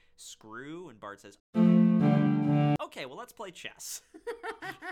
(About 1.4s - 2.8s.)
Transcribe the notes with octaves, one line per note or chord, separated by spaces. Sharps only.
F3 A3
D3 G3
D3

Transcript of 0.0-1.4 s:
screw. And Bart says,